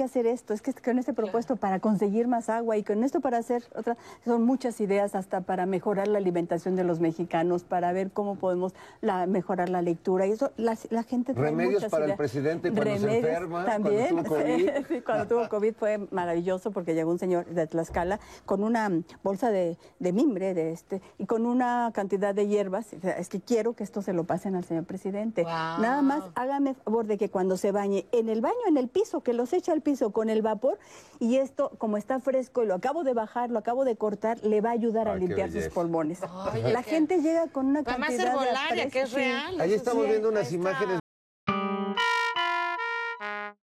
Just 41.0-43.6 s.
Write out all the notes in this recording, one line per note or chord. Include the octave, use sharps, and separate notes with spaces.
G3 G#3 D5
A#4 B5
F4 B5
A#4
G#3